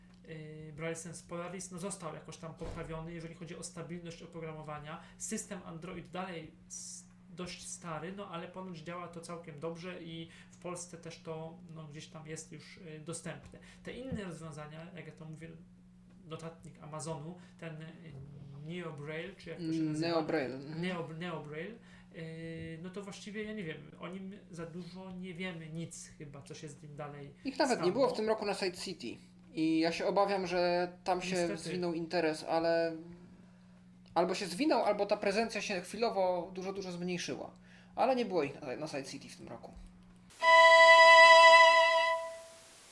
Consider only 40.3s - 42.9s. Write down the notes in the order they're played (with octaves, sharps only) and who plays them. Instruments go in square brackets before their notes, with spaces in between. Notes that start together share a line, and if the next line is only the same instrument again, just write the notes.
[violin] E5 B5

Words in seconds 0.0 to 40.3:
Braille Sense Polaris no, został jakoś tam poprawiony, jeżeli chodzi o stabilność oprogramowania. System Android dalej dość stary, no ale ponoć działa to całkiem dobrze i w Polsce też to no, gdzieś tam jest już y, dostępne. Te inne rozwiązania, jak ja to mówię, notatnik Amazonu, ten y, Neo Braille, czy jak to się nazywa? Neo Braille. Neo, Neo Braille, y, no to właściwie ja nie wiem, o nim za dużo nie wiemy, nic chyba, co się z nim dalej Ich nawet stało. nie było w tym roku na Side City. I ja się obawiam, że tam się Niestety. zwinął interes, ale albo się zwinął, albo ta prezencja się chwilowo dużo, dużo zmniejszyła. Ale nie było ich na, na Side City w tym roku.